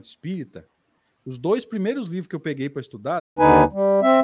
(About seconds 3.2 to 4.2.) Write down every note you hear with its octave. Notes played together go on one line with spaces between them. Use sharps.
D#2 D3 D#4 B4 G#5
G3
C4 E5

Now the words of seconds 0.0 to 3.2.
espírita, os dois primeiros livros que eu peguei para estudar,